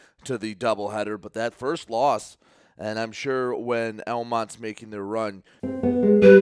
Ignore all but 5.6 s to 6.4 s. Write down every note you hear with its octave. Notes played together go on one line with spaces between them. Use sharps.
C4
B3
G#3
G3 B4